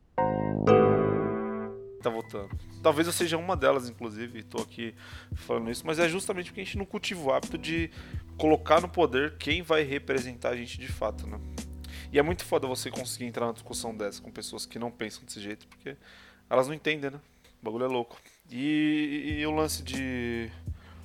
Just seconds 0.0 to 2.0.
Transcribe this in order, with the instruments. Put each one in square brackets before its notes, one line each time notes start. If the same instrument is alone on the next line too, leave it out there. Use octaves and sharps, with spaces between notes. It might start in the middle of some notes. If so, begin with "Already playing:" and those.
[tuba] G#1 [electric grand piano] C5 F#5 A#5
[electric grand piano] A2 F#5 [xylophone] G4 D#6 [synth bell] A4 B4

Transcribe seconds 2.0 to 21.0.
tá votando. Talvez eu seja uma delas, inclusive, tô aqui falando isso, mas é justamente porque a gente não cultiva o hábito de colocar no poder quem vai representar a gente de fato, né? E é muito foda você conseguir entrar numa discussão dessa com pessoas que não pensam desse jeito, porque elas não entendem, né? O bagulho é louco. E, e o lance de.